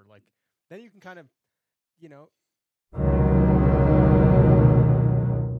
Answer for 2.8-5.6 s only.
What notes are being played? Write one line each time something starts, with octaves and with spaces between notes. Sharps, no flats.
F1 C#2 B2 D#3 F#3